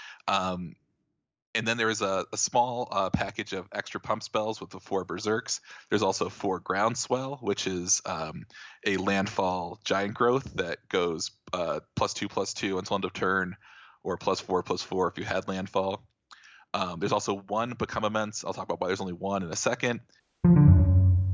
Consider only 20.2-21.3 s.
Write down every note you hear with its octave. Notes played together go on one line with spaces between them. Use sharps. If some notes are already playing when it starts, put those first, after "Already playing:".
F3
D3
F#2
F#2